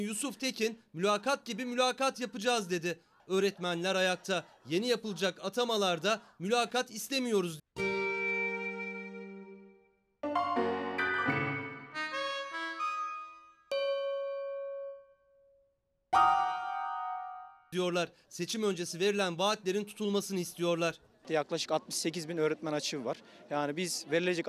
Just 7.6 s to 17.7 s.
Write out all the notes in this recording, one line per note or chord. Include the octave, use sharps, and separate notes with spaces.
G3 G4 A#4 A#5
D4
F5 C6 C#6
F#2 A#3 F#4
D#6 F#6 G6 A6 B6 D7
D6 F#6 G6
A2 C#3 C#7
D#4
C#5
E4
D#6
C#5
F#5 G5 A#5 D6 D#6 F6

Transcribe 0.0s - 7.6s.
Yusuf Tekin mülakat gibi mülakat yapacağız dedi. Öğretmenler ayakta. Yeni yapılacak atamalarda mülakat istemiyoruz